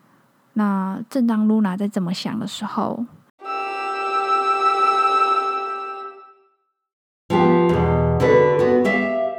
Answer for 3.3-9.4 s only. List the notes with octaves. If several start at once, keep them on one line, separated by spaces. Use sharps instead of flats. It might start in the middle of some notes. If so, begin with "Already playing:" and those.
G4 E6
F3 B3 G4
E2 B2
D3 F#4 A4 B4
B3 F#4
G4 E5 F5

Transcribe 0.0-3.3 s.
那正当露娜在这么想的时候，